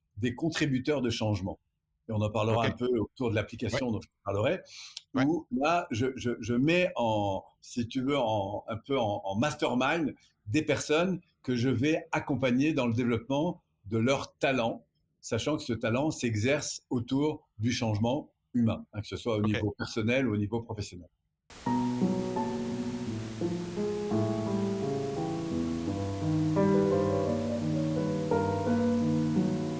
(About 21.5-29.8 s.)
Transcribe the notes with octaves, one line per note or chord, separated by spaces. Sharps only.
B2 A#5
F#3
A#3 A5
B2
A2
F3
G#3
A2
G3
C#3
E3 G5
E2
G2
D#3
G3 D5
B4
G2 C5
C#5
A#3 D5
D5
D#3
C#5
G3 B4
G2 A#4
A#3 B4
D#3
F#3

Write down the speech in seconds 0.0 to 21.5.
des contributeurs de changement. Et on en parlera un peu autour de l'application dont je parlerai. Où là, je, je, je, mets en, si tu veux, en, un peu en, en, mastermind des personnes que je vais accompagner dans le développement de leur talent, sachant que ce talent s'exerce autour du changement humain, hein, que ce soit au niveau personnel ou au niveau professionnel.